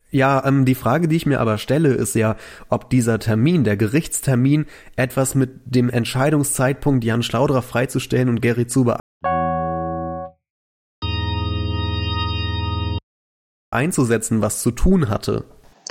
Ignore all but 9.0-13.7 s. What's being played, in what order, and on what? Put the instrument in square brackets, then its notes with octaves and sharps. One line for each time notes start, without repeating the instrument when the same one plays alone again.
[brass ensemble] E2 [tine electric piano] C#5 F#5
[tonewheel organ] E2 G#2 A#5 D#6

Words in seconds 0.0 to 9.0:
Ja, ähm, die Frage, die ich mir aber stelle, ist ja, ob dieser Termin, der Gerichtstermin, etwas mit dem Entscheidungszeitpunkt Jan Schlauderer freizustellen und Gary Zuber